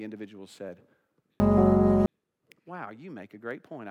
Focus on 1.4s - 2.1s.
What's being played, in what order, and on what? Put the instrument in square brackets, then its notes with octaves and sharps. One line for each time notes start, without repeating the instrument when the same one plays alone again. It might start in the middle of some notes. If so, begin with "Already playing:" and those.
Already playing: [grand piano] F#1 [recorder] G#3
[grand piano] F#3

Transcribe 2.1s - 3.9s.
Wow, you make a great point.